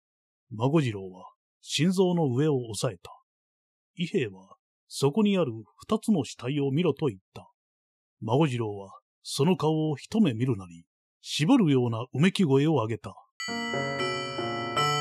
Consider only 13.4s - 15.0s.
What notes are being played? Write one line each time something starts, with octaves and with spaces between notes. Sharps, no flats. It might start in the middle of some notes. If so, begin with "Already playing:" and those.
Already playing: E6 B6 D7 F#7
A#3
C#3
B2 E6 B6 D7 F#7
A#2
D3 E6 B6 D7 F#7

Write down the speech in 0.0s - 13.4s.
孫次郎は心臓の上を押さえた。伊兵衛はそこにある二つの死体を見ろと言った。孫次郎はその顔を一目見るなり、絞るようなうめき声を上げた。